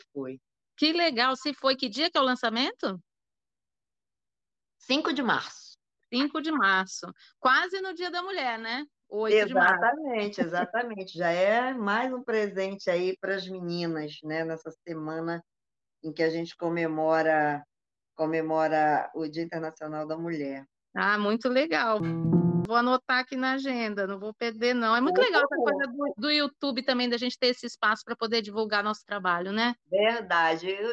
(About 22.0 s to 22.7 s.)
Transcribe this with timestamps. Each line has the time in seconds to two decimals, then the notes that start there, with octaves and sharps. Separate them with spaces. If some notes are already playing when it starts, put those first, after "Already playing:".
Already playing: E3
22.24 E3
22.33 F3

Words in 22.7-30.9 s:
Vou anotar aqui na agenda, não vou perder, não. É muito Por legal favor. essa coisa do, do, YouTube também, da gente ter esse espaço para poder divulgar nosso trabalho, né? Verdade. Eu,